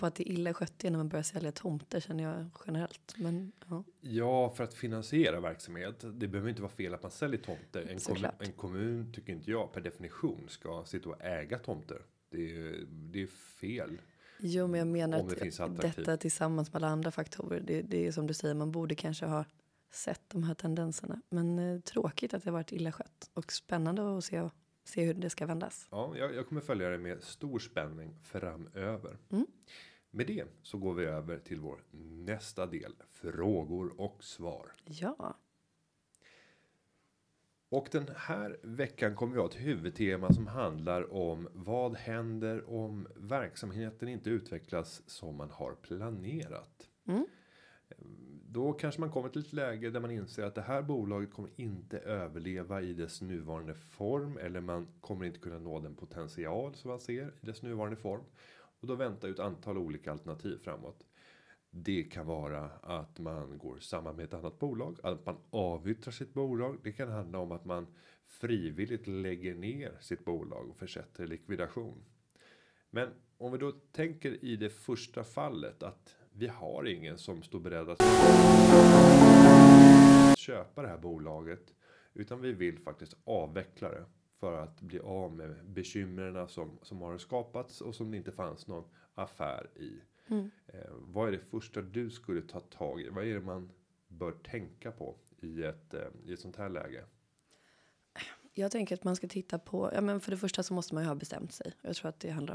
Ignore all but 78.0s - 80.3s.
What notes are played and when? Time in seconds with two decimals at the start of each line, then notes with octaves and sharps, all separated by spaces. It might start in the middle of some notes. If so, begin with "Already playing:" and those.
Already playing: A2 F#4
78.19 F3 A3 C4
78.44 A2
78.70 F3 A3 C4
78.95 C#3
79.21 F3 A3 C#4
79.45 C#3